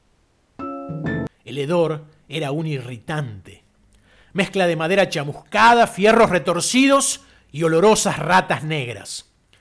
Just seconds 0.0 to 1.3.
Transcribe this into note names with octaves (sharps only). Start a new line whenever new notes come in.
C#4 F4 E6
D#3 F3
F#1 E3 A3 A4 A6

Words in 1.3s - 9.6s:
el hedor era un irritante. Mezcla de madera chamuscada, fierros retorcidos y olorosas ratas negras.